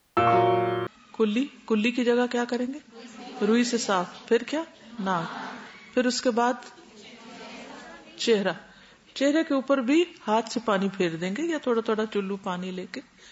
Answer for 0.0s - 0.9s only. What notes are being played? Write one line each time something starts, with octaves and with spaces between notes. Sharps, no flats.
A#2 E6
C#6
F#3